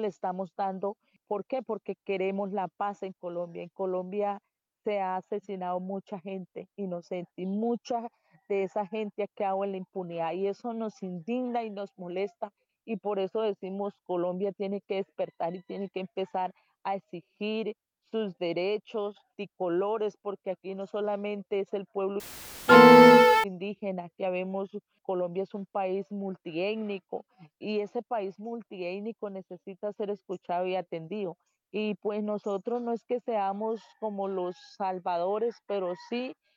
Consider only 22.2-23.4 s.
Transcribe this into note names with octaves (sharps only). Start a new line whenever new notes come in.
E3 A#3 B3 A4 B4 C6 F6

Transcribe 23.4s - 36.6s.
indígena, que vemos, Colombia es un país multiétnico y ese país multiétnico necesita ser escuchado y atendido. Y pues nosotros no es que seamos como los salvadores, pero sí